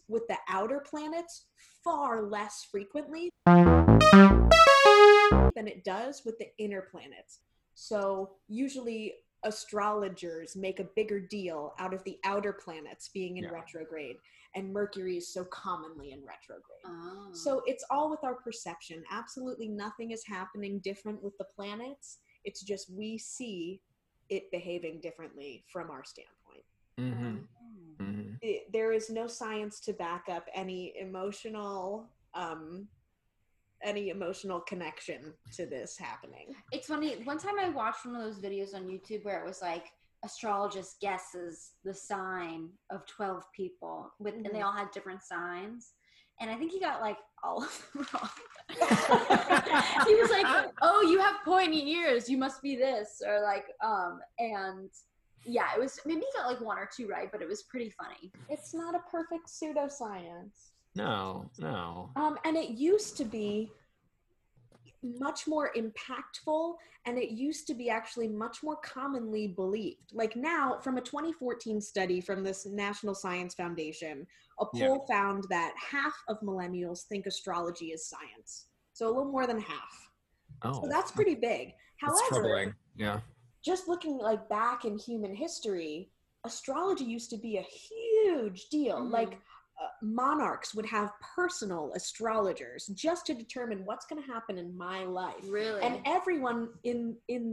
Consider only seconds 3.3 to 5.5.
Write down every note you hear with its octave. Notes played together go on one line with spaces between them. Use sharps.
F3
E2
A1
D#5
G3
A#1
E5
C#5
G#4
C2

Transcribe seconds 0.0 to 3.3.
with the outer planets far less frequently